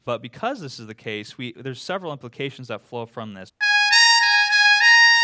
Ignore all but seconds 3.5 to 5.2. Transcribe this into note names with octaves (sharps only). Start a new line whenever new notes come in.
G#5
A#5
G#5
G#5
A#5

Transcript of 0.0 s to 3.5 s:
But because this is the case, we, there's several implications that flow from this.